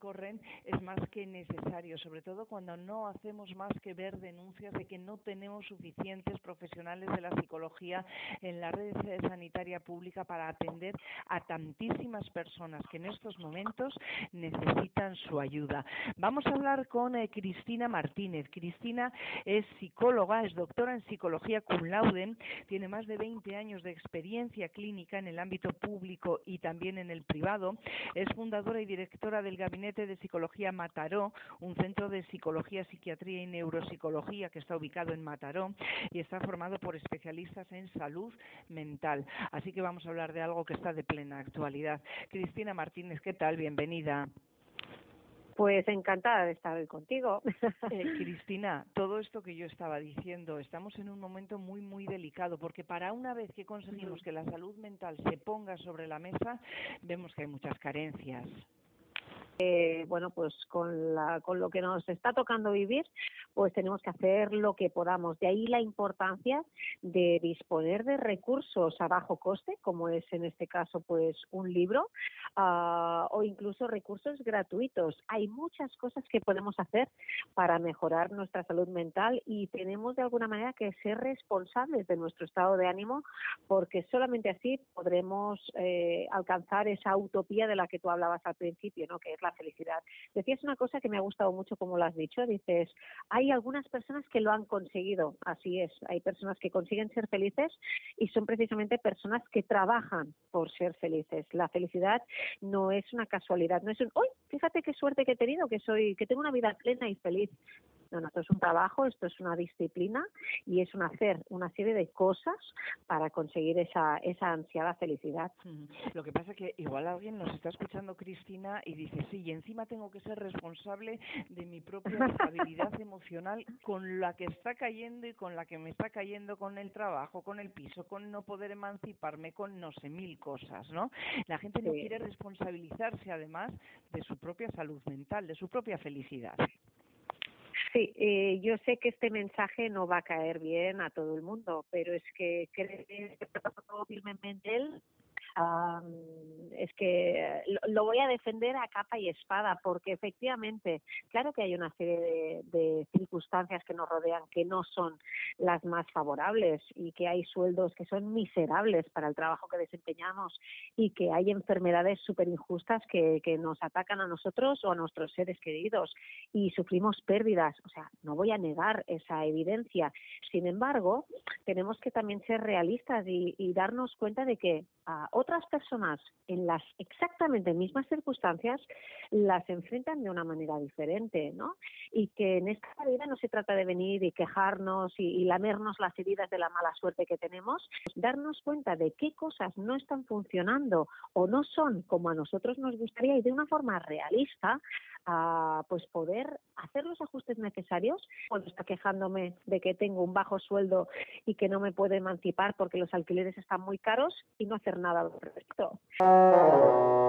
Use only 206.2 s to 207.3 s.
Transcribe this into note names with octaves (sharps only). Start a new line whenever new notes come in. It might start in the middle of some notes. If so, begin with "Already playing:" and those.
Already playing: F#3
F3
D#3
C#3
B2